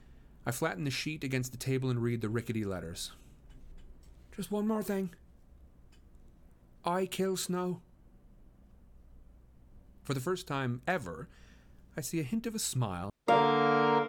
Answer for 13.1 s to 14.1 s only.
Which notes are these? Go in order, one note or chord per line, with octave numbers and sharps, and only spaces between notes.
D3 A#3 A#4 F5